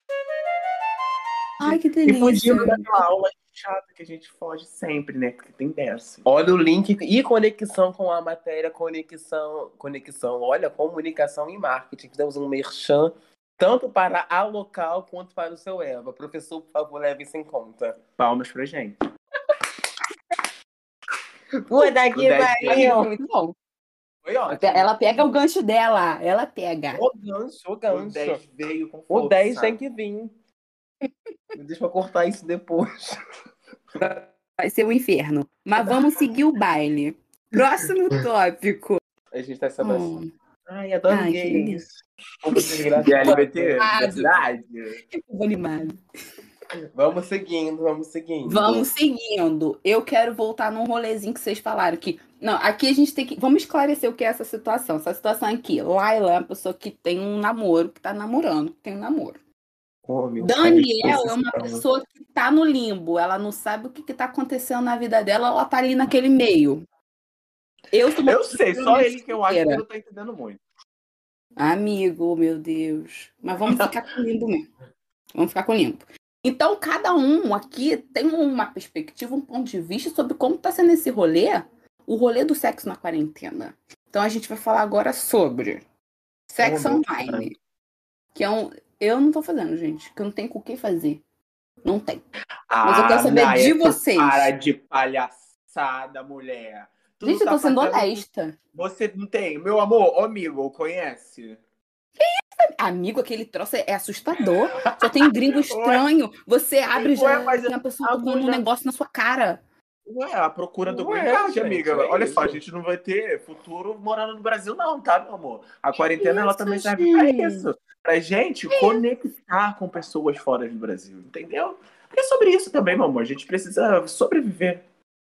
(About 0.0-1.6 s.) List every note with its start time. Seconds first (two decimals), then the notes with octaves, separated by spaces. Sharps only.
0.09 C#5
0.28 D#5
0.45 F5
0.63 F#5
0.80 A5
0.98 C6
1.25 A#5